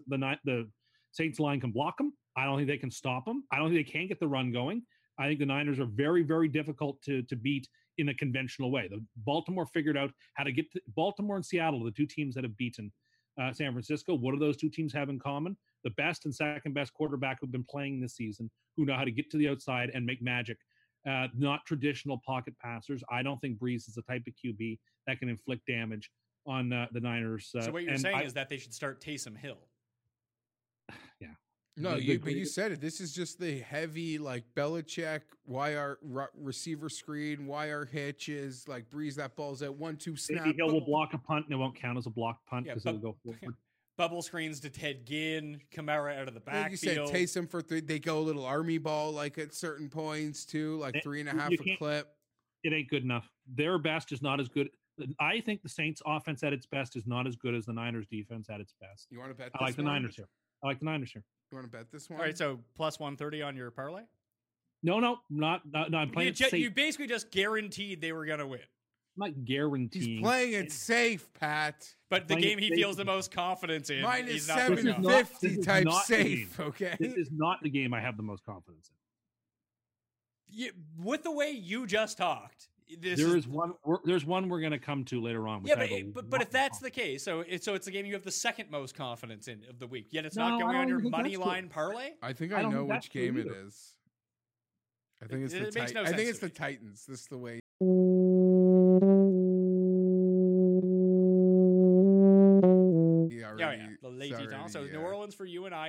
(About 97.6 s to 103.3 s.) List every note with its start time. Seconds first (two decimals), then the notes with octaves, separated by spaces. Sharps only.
97.81 F#3
99.01 G3
99.31 F#3
100.82 F#3
102.03 G3
102.62 F#3
102.92 E3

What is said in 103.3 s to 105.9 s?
he already. Yeah, yeah, the late it's Titans. already, So New uh, Orleans for you and I